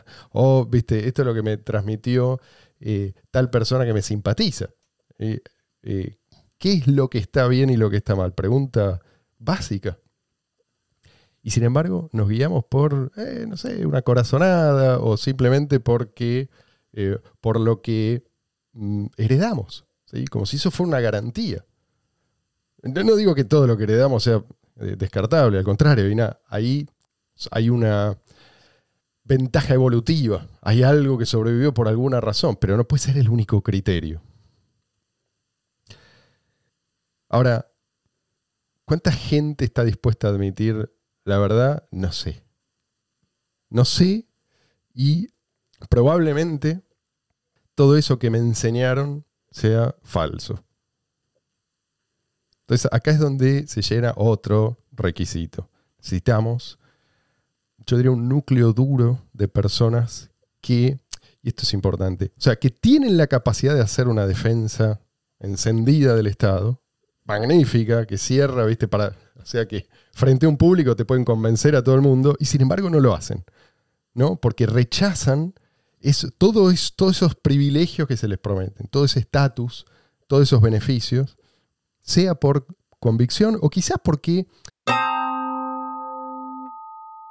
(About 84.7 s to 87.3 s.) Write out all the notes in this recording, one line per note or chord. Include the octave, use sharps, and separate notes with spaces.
C4 A5 A#5 D#6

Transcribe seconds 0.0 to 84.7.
o, viste, esto es lo que me transmitió eh, tal persona que me simpatiza. Eh, ¿Qué es lo que está bien y lo que está mal? Pregunta básica. Y sin embargo, nos guiamos por, eh, no sé, una corazonada o simplemente porque, por lo que mm, heredamos, como si eso fuera una garantía. No, no digo que todo lo que heredamos sea eh, descartable, al contrario, hay, ahí hay una ventaja evolutiva, hay algo que sobrevivió por alguna razón, pero no puede ser el único criterio. Ahora, ¿cuánta gente está dispuesta a admitir la verdad? No sé. No sé y probablemente todo eso que me enseñaron sea falso. Entonces acá es donde se llena otro requisito. Necesitamos, yo diría, un núcleo duro de personas que, y esto es importante, o sea, que tienen la capacidad de hacer una defensa encendida del Estado, magnífica, que cierra, viste, para, o sea, que frente a un público te pueden convencer a todo el mundo y sin embargo no lo hacen, ¿no? Porque rechazan eso, todo es- todos esos privilegios que se les prometen, todo ese estatus, todos esos beneficios, sea por convicción o quizás porque